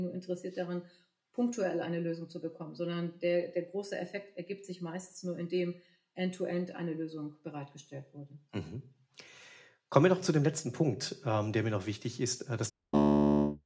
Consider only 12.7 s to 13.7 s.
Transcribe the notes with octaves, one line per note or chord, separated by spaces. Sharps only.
D2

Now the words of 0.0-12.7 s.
nur interessiert daran, punktuell eine Lösung zu bekommen, sondern der, der große Effekt ergibt sich meistens nur, indem End-to-End -End eine Lösung bereitgestellt wurde. Mhm. Kommen wir noch zu dem letzten Punkt, ähm, der mir noch wichtig ist, äh, das